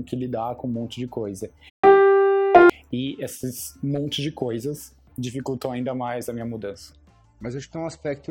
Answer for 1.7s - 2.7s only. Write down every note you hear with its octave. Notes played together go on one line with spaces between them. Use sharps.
G4
F4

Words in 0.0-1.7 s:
que lidar com um monte de coisa.